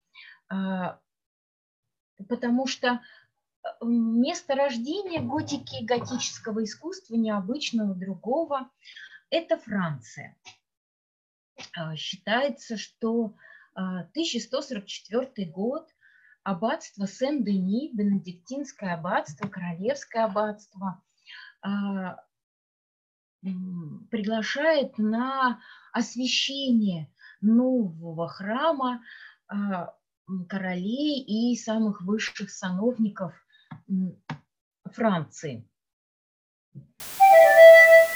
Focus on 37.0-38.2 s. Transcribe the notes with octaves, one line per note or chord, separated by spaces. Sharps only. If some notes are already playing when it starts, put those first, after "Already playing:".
G5
E5
D5
E5